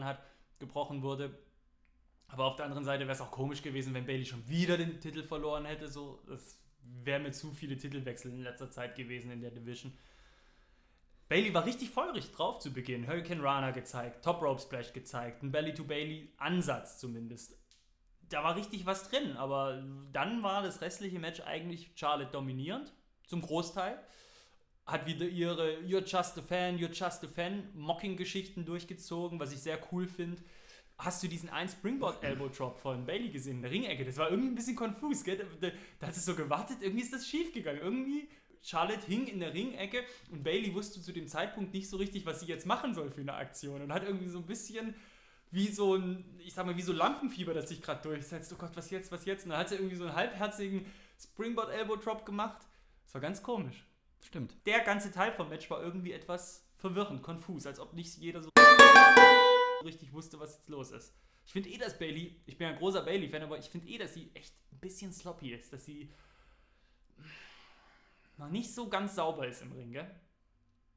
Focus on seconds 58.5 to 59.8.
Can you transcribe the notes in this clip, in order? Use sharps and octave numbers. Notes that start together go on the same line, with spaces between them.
D5
C#5
G5
B4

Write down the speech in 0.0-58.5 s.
hat, gebrochen wurde. Aber auf der anderen Seite wäre es auch komisch gewesen, wenn Bailey schon wieder den Titel verloren hätte. So, das wäre mir zu viele Titelwechsel in letzter Zeit gewesen in der Division. Bailey war richtig feurig drauf zu Beginn. Hurricane Rana gezeigt, Top Rope Splash gezeigt, ein Belly-to-Bailey-Ansatz zumindest. Da war richtig was drin, aber dann war das restliche Match eigentlich Charlotte dominierend, zum Großteil hat wieder ihre You're just a fan, you're just a fan Mocking-Geschichten durchgezogen, was ich sehr cool finde. Hast du diesen einen Springboard Elbow Drop von Bailey gesehen in der Ringecke? Das war irgendwie ein bisschen konfus, gell? Da, da, hat es so gewartet, irgendwie ist das schief gegangen. Irgendwie Charlotte hing in der Ringecke und Bailey wusste zu dem Zeitpunkt nicht so richtig, was sie jetzt machen soll für eine Aktion und hat irgendwie so ein bisschen wie so ein, ich sag mal, wie so Lampenfieber, das sich gerade durchsetzt. Oh Gott, was jetzt, was jetzt? Und dann hat sie irgendwie so einen halbherzigen Springboard Elbow Drop gemacht. Das war ganz komisch Stimmt. der ganze Teil vom Match war irgendwie etwas verwirrend, konfus, als ob nicht jeder so